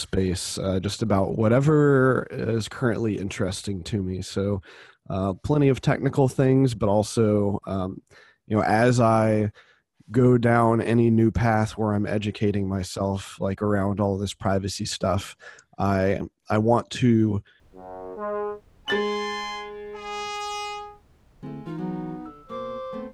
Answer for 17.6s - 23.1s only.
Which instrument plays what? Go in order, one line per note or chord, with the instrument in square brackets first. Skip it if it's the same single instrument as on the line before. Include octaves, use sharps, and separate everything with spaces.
[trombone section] F#2
G#3
[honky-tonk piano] G#3 A6 F#7 [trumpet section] G#5 C6
[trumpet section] G#4
[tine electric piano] D3 C4 E4 [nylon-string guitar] G#3 A3
[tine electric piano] E3 [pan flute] D#4 [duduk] F4
[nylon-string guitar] F#3 G#3 [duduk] B3
[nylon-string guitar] D3 [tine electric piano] E6
[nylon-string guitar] B2 A#3 [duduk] C5 [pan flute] D6
[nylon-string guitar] A3 B3 C4